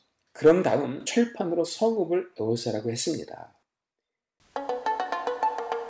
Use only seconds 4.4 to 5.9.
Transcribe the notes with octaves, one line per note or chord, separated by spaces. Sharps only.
C#4
B3
A4
F#4
F4
B4
A5
A#3
A#3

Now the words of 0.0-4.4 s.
그런 다음 철판으로 성읍을 에워싸라고 했습니다.